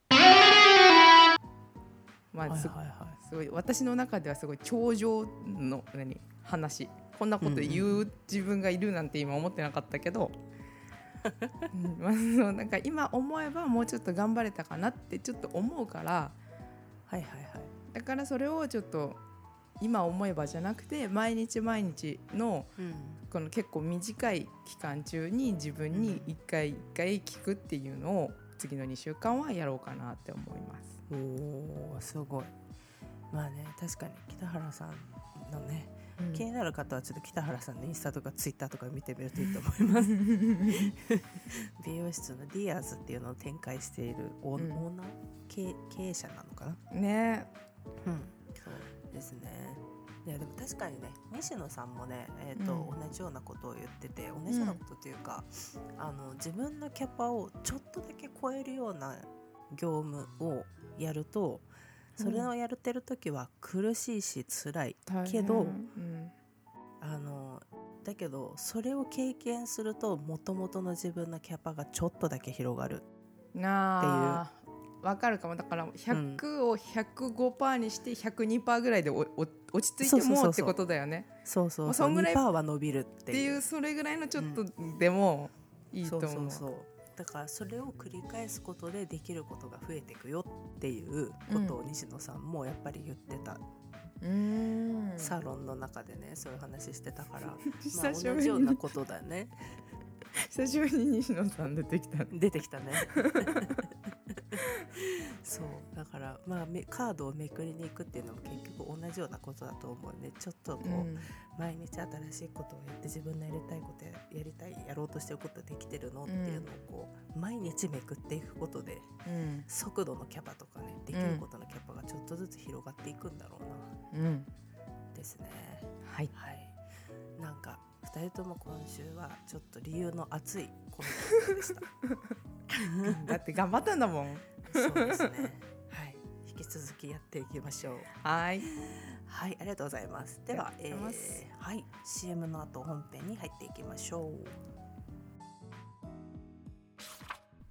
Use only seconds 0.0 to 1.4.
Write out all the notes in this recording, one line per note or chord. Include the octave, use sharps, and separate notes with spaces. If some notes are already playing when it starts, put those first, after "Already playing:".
C4
F#4
G4
G#4
G#4
G4
F#4
E4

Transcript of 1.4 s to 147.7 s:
まあす,、ごい私の中ではすごい頂上の何話。こんなこと言う自分がいるなんて今思ってなかったけど、うんまあ、そうなんか今思えばもうちょっと頑張れたかなってちょっと思うから。はいはいはい。だからそれをちょっと今思えばじゃなくて毎日毎日のうん。この結構短い期間中に自分に一回一回聞くっていうのを次の2週間はやろうかなって思います。おーすごい。まあね確かに北原さんのね、気になる方はちょっと北原さんのインスタとかツイッターとか見てみるといいと思います。美容室のディアーズっていうのを展開しているオ,、ーナー経経営者なのかな？ね。うんそうですねいやでも確かにね西野さんもね、えーとうん。同じようなことを言ってて同じようなことというか、あの自分のキャパをちょっとだけ超えるような業務をやるとそれをやってる時は苦しいし辛い大変けどうんあのだけどそれを経験するともともとの自分のキャパがちょっとだけ広がるなあわかるかも。だから100を105%にして102%ぐらいでおお落ち着いてそうってことだよね。そうそうそう。そぐらい2%は伸びるっってていうそれぐらいのちょっと でもいいと思う。そうそうそう。だからそれを繰り返すことでできることが増えていくよっていうことを西野さんもやっぱり言ってた、うーん。サロンの中でねそういう話してたから、 まあ、久しぶりに同じようなことだね。久しぶりに西野さん出てきた。出てきたねそうだからまあめカードをめくりに行くっていうのも結局同じようなことだと思うね。ちょっとこう、うん。毎日新しいことをやって自分のやりたいことややりたいやろうとしてることできてるのっていうのをこう、毎日めくっていくことでうん。速度のキャパとかねできることのキャパがちょっとずつ広がっていくんだろうな、うん。ですね。はい。はい。なんか2人とも今週はちょっと理由の熱いコメントでした。だって頑張ったんだもん。そうですね。はい。引き続きやっていきましょう。はい。はいありがとうございます。ではえーはい。CM の後本編に入っていきましょう。